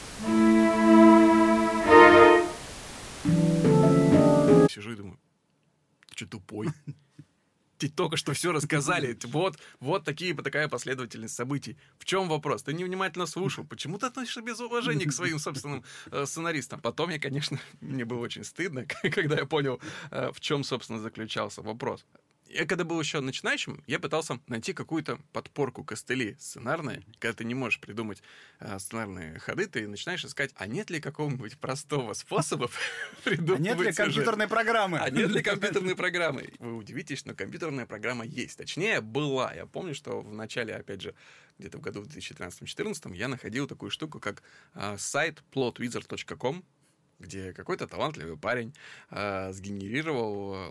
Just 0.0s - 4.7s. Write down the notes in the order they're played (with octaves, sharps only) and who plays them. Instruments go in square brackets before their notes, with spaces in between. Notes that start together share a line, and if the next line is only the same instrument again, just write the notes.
[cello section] A3 E4
D#4 F4 A4 A#4 D#5
[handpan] E3 F#3 D4
D3 F3 G3 A#3 C4 A4
C#4 E5
A#3 D4 G4 D#5
E3 A#3 C4 C#4 D#4 G#4